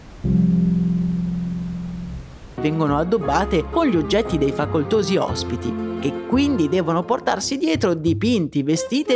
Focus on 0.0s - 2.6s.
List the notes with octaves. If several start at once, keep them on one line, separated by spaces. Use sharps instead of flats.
C2 F3 G3